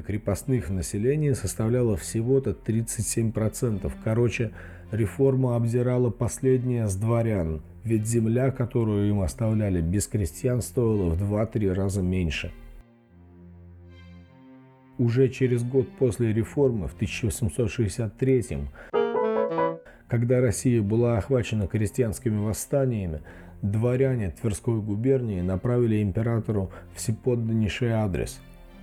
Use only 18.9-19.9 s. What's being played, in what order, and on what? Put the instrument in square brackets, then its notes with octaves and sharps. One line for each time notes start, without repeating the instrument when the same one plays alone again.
[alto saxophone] A#3 [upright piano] G#4 A#4
[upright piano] A4 B4
[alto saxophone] A3
[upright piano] B4 C#5
[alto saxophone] E3
[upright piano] B4 C#5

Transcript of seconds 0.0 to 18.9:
крепостных населения составляла всего-то 37%. Короче, реформа обдирала последнее с дворян, ведь земля, которую им оставляли без крестьян, стоила в 2-3 раза меньше. Уже через год после реформы, в 1863